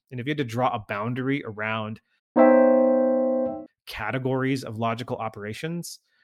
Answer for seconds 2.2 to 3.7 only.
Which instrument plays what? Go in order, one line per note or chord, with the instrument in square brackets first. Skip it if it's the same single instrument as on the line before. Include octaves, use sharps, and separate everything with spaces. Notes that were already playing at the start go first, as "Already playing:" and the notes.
[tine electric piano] B3 D#4 C5 C#5 E5 G5